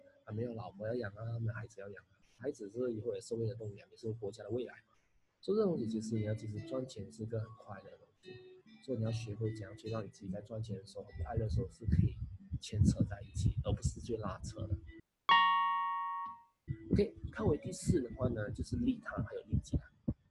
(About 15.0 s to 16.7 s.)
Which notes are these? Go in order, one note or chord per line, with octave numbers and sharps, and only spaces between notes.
A#5 C#6